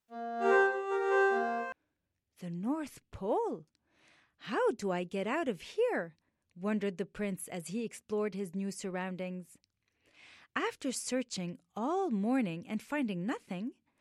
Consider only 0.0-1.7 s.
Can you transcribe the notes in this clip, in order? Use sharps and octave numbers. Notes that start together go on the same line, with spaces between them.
A#3
G4 A#4
C5
G4
A#4
G4
C5
A#3